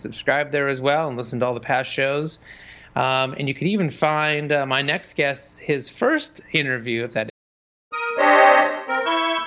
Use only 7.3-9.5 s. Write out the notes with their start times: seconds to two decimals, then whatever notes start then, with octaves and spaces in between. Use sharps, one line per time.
7.93 A#4 D#6
8.18 C4 D4 G4 C5 C#5 D#5
8.88 C4 A#4
9.06 E4 C#6 E6 G6